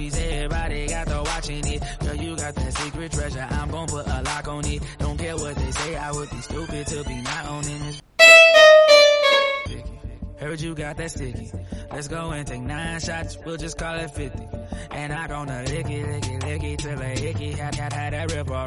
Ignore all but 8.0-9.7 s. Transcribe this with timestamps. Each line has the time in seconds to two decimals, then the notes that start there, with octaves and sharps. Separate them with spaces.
8.20 E5
8.54 D#5
8.88 D5
9.23 C#5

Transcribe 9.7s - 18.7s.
Vicky. Heard you got that sticky. Let's go and take nine shots, we'll just call it 50. And I gonna lick it, lick it, lick it till I hickey. Had, had, had that river